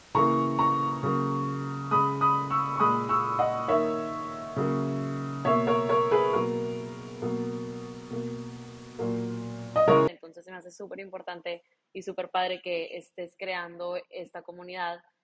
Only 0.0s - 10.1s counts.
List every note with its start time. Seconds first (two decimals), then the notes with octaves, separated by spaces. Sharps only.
0.15 C#3 E3 A#3 A#5 C#6
0.59 A#5 C#6
1.03 C#3 F#3 A#3
1.91 C#3 G#3 B5 D#6
2.21 B5 D#6
2.50 C#6 E6
2.76 C#6
2.80 A#2 G#3 B5 D#6
3.09 C#6 E6
3.39 D#5 F#5
3.68 D#3 A#3 C#5 E5
4.56 C#3 F#3 A#3
5.45 B2 A#3 C#5 E5
5.67 A#4 C#5
5.89 A#4 C#5
6.11 G#4 B4
6.33 B2 F#3 A#3 A#4
7.22 B2 F#3 A#3
8.10 B2 A#3
8.99 A#2 F#3 A#3
9.76 D#5
9.87 C#3 E3 G#3 A#4 C#5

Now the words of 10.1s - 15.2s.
Entonces se me hace súper importante y súper padre que estés creando esta comunidad